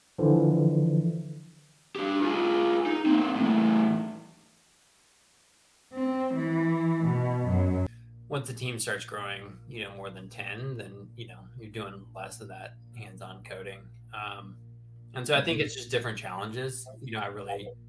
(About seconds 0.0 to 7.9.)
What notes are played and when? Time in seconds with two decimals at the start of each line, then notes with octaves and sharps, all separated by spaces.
0.19 D3 E3 F3
1.96 D4 G4
2.22 F4 G#4
2.86 D#4
3.06 A#3 C4
3.36 E2 A2
5.93 C4
6.35 E3
7.04 B2
7.44 F#2